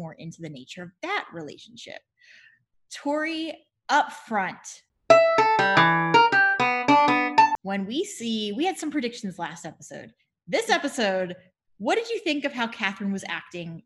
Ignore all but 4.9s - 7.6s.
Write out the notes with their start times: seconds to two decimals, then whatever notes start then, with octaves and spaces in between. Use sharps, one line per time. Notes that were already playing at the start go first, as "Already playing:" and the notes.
5.10 E5
5.38 A4
5.59 G3
5.77 E3
6.14 A#4
6.32 G4
6.60 B3
6.88 D4
7.08 B3
7.38 A5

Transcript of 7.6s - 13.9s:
when we see we had some predictions last episode. This mm. episode, what did you think of how Catherine was acting